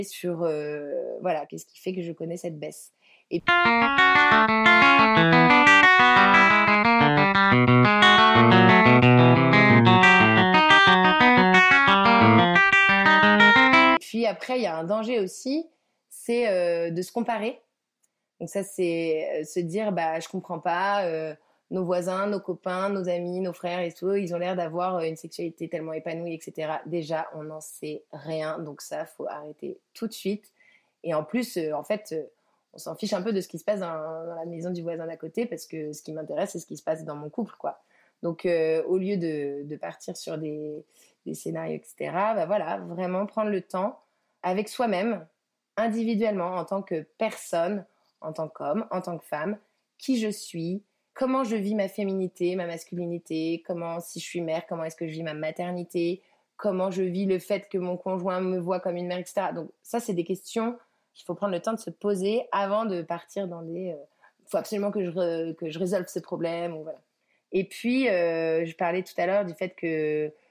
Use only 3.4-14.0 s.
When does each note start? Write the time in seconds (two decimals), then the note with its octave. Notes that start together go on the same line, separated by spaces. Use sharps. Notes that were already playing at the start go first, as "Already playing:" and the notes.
3.48 F4
3.65 A#3
3.82 C#4
3.98 F#4
4.15 D4
4.32 A3
4.48 A3
4.66 F4
4.82 C#4
4.99 A3
5.17 E3
5.33 B3
5.50 D4
5.67 G4
5.83 F#4
5.99 B3
6.16 G3
6.34 E4
6.50 G#3
6.68 G#3
6.85 A#3
7.01 D3
7.17 G3
7.35 G3
7.52 B2
7.68 B2
7.85 G#3
8.02 F#4
8.18 A3
8.35 A#2
8.52 F#3
8.69 A3
8.86 B2
9.03 B2
9.19 E3
9.36 C3
9.53 G#3
9.70 A#2
9.87 F#3
10.03 G4
10.20 A2
10.37 F#3
10.54 D#4
10.70 G4
10.87 F#3
11.04 D#4
11.20 B3
11.37 F#3
11.54 F#4
11.71 C#4
11.88 G3
12.05 A#3
12.21 A2
12.38 F3
12.56 G4
12.73 G4
12.89 G3
13.06 D#4
13.23 G#3
13.40 A#4
13.56 C4
13.73 E4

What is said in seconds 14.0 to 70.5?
puis après, il y a un danger aussi, c'est euh, de se comparer. Donc ça, c'est euh, se dire, bah, je comprends pas, euh, nos voisins, nos copains, nos amis, nos frères et tout, ils ont l'air d'avoir une sexualité tellement épanouie, etc. Déjà, on n'en sait rien, donc ça, faut arrêter tout de suite. Et en plus, en fait, on s'en fiche un peu de ce qui se passe dans, la maison du voisin d'à côté, parce que ce qui m'intéresse, c'est ce qui se passe dans mon couple, quoi. Donc, au lieu de, partir sur des, des scénarios, etc. Bah voilà, vraiment prendre le temps avec soi-même, individuellement, en tant que personne, en tant qu'homme, en tant que femme, qui je suis, comment je vis ma féminité, ma masculinité, comment, si je suis mère, comment est-ce que je vis ma maternité, comment je vis le fait que mon conjoint me voit comme une mère, etc. Donc ça, c'est des questions qu'il faut prendre le temps de se poser avant de partir dans des... Il euh, faut absolument que je, que je résolve ce problème. Ou voilà. Et puis, euh, je parlais tout à l'heure du fait que